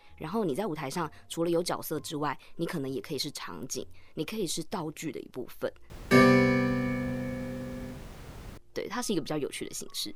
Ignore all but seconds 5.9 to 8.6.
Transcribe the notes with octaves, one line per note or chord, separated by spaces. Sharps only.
C3 G3 B3 G4